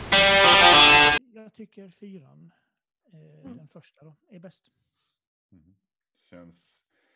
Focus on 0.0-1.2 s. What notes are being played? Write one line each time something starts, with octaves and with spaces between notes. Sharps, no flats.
G3
F3
G3
F3
D3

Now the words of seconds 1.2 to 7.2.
jag tycker fyran, Mm. den första då, är bäst. Mm. Känns